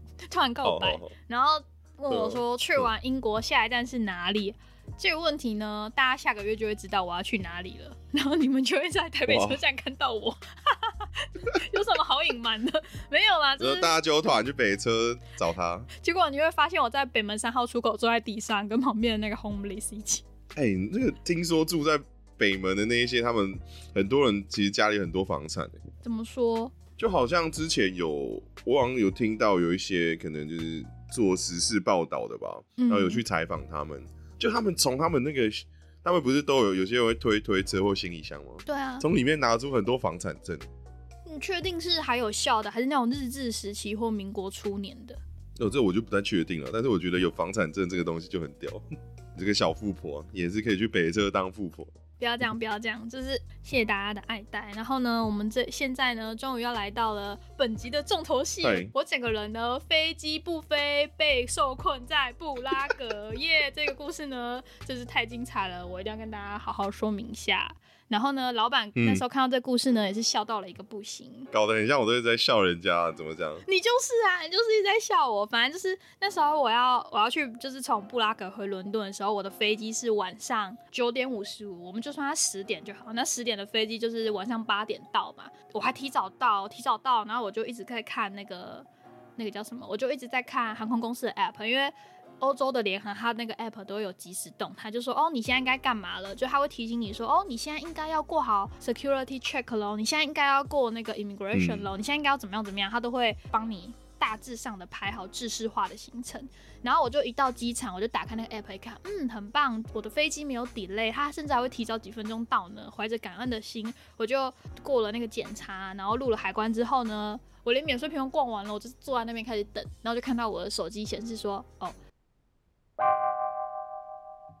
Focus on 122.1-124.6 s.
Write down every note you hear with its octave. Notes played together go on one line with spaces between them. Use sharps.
D#5 F#5 G5 C6 D6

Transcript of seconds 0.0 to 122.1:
突然告白，然后问我说去完英国下一站是哪里？这个问题呢，大家下个月就会知道我要去哪里了，然后你们就会在台北车站看到我。有什么好隐瞒的？没有啦，就是大家纠团去北车找他。结果你会发现我在北门三号出口坐在地上，跟旁边的那个 homeless 一起。哎，那个听说住在北门的那一些，他们很多人其实家里很多房产。怎么说？就好像之前有我好像有听到有一些可能就是做时事报道的吧，然后有去采访他们。就他们从他们那个，他们不是都有有些人会推推车或行李箱吗？对啊，从里面拿出很多房产证。你确定是还有效的，还是那种日治时期或民国初年的？哦，这我就不太确定了。但是我觉得有房产证这个东西就很屌，这个小富婆也是可以去北车当富婆。不要这样，不要这样，就是谢谢大家的爱戴。然后呢，我们这现在呢，终于要来到了本集的重头戏。我整个人呢，飞机不飞，被受困在布拉格 耶。这个故事呢，真是太精彩了，我一定要跟大家好好说明一下。然后呢，老板那时候看到这故事呢，也是笑到了一个不行。搞得很像我都是在笑人家，怎么讲？你就是啊，你就是一直在笑我。反正就是那时候我要我要去，就是从布拉格回伦敦的时候，我的飞机是晚上九点五十五，我们就算它十点就好。那十点的飞机就是晚上八点到嘛，我还提早到，提早到，然后我就一直在看那个 那个叫什么，我就一直在看航空公司的 app，因为。欧洲的联航，它那个 app 都有即时动态，就说哦，你现在该干嘛了？就它会提醒你说，哦，你现在应该要过好 security check 喽，你现在应该要过那个 immigration 喽，你现在应该要怎么样怎么样，它都会帮你大致上的排好制式化的行程。然后我就一到机场，我就打开那个 app 一看，嗯，很棒，我的飞机没有 delay，它甚至还会提早几分钟到呢。怀着感恩的心，我就过了那个检查，然后入了海关之后呢，我连免税品都逛完了，我就坐在那边开始等，然后就看到我的手机显示说，哦。